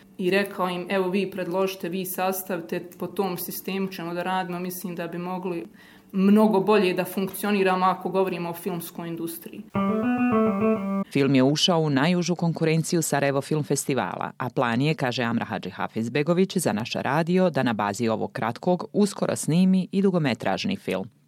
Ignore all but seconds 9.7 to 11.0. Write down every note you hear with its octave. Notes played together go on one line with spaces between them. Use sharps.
G3
A3
B3
B3
A3
G3
A3
G3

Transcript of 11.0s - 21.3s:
Film je ušao u najužu konkurenciju Sarajevo Film Festivala, a plan je, kaže Amra Hadži Hafizbegović, za naša radio da na bazi ovog kratkog uskoro snimi i dugometražni film.